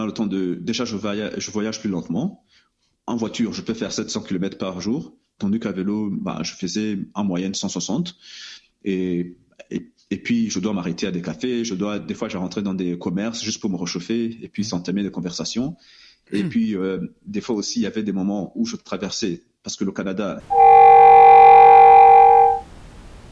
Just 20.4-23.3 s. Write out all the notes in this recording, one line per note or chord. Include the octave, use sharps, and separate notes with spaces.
A#4 G5 G#5